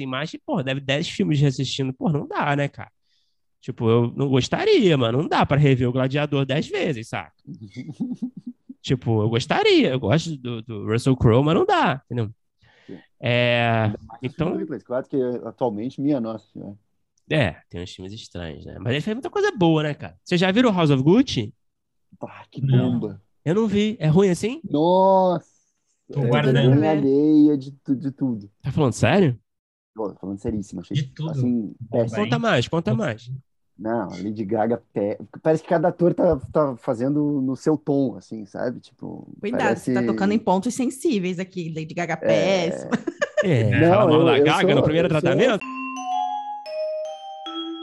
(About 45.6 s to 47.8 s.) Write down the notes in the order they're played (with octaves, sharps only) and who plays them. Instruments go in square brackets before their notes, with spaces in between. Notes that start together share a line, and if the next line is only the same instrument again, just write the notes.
[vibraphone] C4
F#5
G#5
D#5
G5
E4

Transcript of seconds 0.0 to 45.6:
Mas, pô, deve 10 filmes reassistindo. Pô, não dá, né, cara? Tipo, eu não gostaria, mano. Não dá para rever o Gladiador 10 vezes, saca? tipo, eu gostaria. Eu gosto do, do Russell Crowe, mas não dá, entendeu? É, então... Claro que atualmente, minha nossa senhora. É, tem uns filmes estranhos, né? Mas ele fez muita coisa boa, né, cara? Você já viu o House of Gucci? Ah, que bomba. Eu não vi. É ruim assim? Nossa! Tô é, guardando. alheia de, de tudo. Tá falando sério? Tô falando seríssimo. Achei, de tudo. Assim, conta mais, conta mais. Não, a Lady Gaga parece que cada ator tá, tá fazendo no seu tom, assim, sabe? Tipo, Cuidado, parece... você tá tocando em pontos sensíveis aqui. Lady Gaga é. péssima. É, é não, fala mal da Gaga sou, no primeiro eu tratamento?